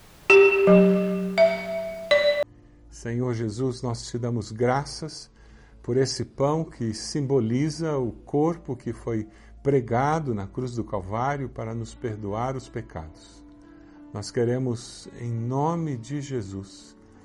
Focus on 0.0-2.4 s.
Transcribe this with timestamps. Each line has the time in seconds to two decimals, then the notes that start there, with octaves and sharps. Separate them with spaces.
0.30 G4
0.67 F#3
1.38 E5
2.11 D5